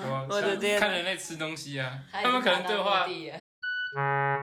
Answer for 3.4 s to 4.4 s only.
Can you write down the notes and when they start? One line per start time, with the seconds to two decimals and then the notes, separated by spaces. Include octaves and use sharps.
3.63 F#6
3.95 C#3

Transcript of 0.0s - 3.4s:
吧？我的天看人类吃东西啊，他们可能对话